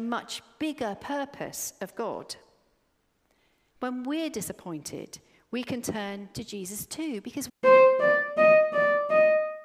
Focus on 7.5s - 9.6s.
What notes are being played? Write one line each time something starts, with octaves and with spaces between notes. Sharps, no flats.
C5
D5
D#5
D5
D#5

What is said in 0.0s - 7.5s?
much bigger purpose of God. When we're disappointed, we can turn to Jesus too, because